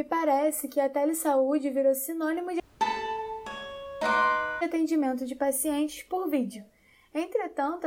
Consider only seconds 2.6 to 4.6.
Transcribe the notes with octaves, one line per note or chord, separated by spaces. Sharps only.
A4 A5 B5
C#5
D#4 B4 C6 D6